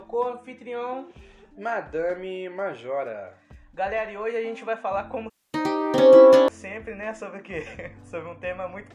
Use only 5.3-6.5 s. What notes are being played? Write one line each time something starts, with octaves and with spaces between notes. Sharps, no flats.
D#4
G4
C4 C#4
E4
C#4 D4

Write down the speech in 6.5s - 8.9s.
sempre, né, sobre o quê? sobre um tema muito